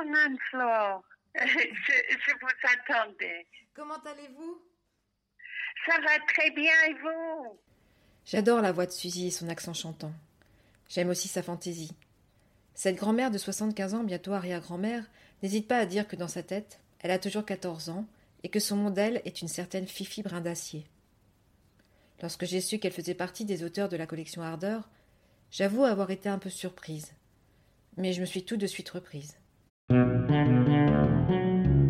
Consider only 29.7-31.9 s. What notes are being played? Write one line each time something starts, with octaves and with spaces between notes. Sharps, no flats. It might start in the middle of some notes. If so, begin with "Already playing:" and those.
B2
A#1
D3
B2
D3
D2
E1
F#3
C#2